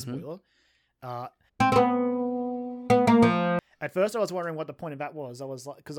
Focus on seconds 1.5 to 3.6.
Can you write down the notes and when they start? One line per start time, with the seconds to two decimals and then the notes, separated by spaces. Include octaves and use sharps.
1.60 C4
1.72 C4
1.76 B3
2.90 B3
3.07 A#3
3.22 F3